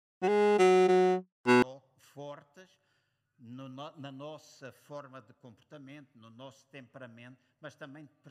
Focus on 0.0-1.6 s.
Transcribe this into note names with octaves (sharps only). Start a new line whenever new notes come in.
F#3
G#3
F#3
F#3
B2